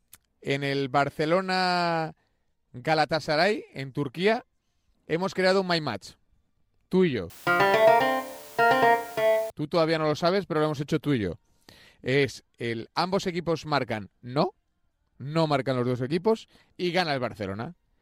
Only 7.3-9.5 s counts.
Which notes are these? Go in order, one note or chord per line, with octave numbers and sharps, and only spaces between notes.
F3
G3
A3
A#3
C4
A#3
C4
A#3
A3